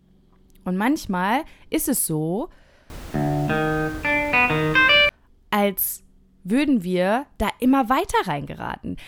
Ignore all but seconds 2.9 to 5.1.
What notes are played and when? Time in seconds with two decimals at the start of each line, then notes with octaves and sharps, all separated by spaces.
3.14 D2
3.50 D#3
4.05 D4
4.33 B3
4.50 D#3
4.75 C5
4.89 D5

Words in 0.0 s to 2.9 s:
Und manchmal ist es so,